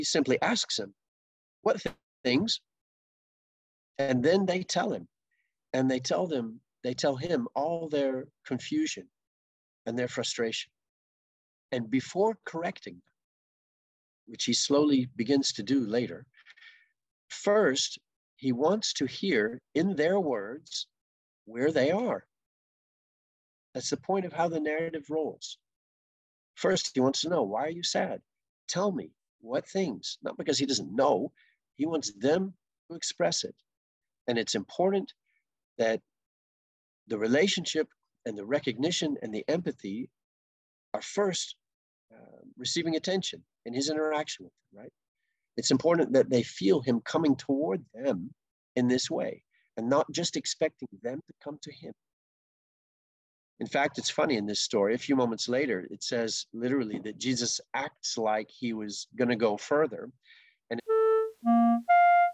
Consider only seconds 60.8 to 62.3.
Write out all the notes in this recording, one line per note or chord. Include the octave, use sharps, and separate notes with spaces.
A4
A#3
F5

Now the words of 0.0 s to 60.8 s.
simply asks them, What th- things? And then they tell him, and they tell them, they tell him all their confusion and their frustration. And before correcting them, which he slowly begins to do later, first, he wants to hear in their words where they are. That's the point of how the narrative rolls. First, he wants to know why are you sad? Tell me what things, not because he doesn't know, he wants them to express it. And it's important that the relationship and the recognition and the empathy are first uh, receiving attention in his interaction with them, right? It's important that they feel him coming toward them in this way and not just expecting them to come to him. In fact, it's funny in this story. A few moments later, it says literally that Jesus acts like he was going to go further. And